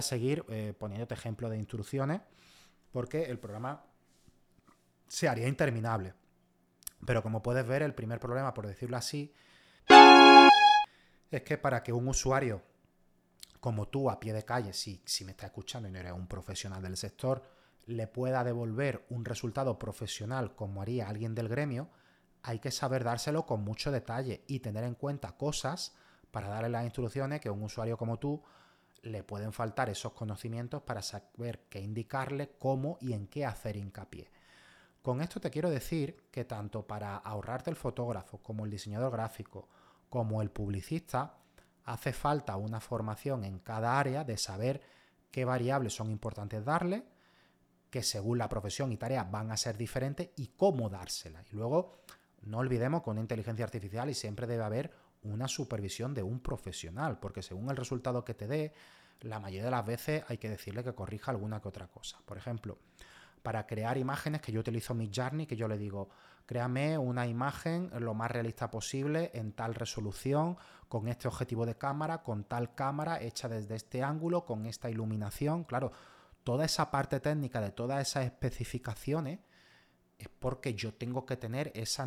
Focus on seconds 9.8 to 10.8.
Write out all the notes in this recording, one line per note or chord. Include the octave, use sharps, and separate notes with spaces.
C#4 F4 G#4 F#5 G#5 A5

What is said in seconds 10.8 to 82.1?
es que para que un usuario como tú a pie de calle, si, si me estás escuchando y no eres un profesional del sector, le pueda devolver un resultado profesional como haría alguien del gremio, hay que saber dárselo con mucho detalle y tener en cuenta cosas para darle las instrucciones que a un usuario como tú le pueden faltar esos conocimientos para saber qué indicarle, cómo y en qué hacer hincapié. Con esto te quiero decir que tanto para ahorrarte el fotógrafo como el diseñador gráfico como el publicista, hace falta una formación en cada área de saber qué variables son importantes darle, que según la profesión y tarea van a ser diferentes y cómo dársela. Y luego no olvidemos con inteligencia artificial y siempre debe haber una supervisión de un profesional, porque según el resultado que te dé, la mayoría de las veces hay que decirle que corrija alguna que otra cosa. Por ejemplo, para crear imágenes que yo utilizo mi Journey, que yo le digo, créame una imagen lo más realista posible en tal resolución, con este objetivo de cámara, con tal cámara hecha desde este ángulo, con esta iluminación. Claro, toda esa parte técnica de todas esas especificaciones es porque yo tengo que tener esas